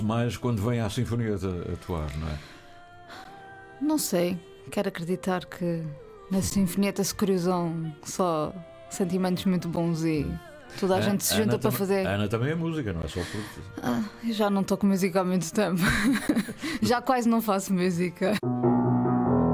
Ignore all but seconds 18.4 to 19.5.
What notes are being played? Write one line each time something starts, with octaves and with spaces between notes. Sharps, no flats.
B2
B1
B2
B2
E1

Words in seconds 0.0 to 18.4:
mais quando vêm à Sinfonia atuar, não é? Não sei. Quero acreditar que na Sinfonieta se cruzam só sentimentos muito bons e toda a, a gente se junta para fazer. A Ana também é música, não é só por. Ah, já não toco música há muito tempo. já quase não faço música.